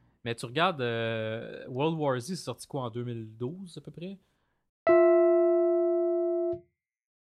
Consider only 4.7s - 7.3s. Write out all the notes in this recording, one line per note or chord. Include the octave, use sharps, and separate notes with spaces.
F4 E5